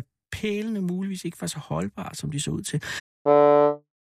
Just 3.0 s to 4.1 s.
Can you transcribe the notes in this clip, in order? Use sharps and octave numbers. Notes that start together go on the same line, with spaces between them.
D3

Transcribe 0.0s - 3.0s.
Pælene muligvis ikke var så holdbare, som de så ud til.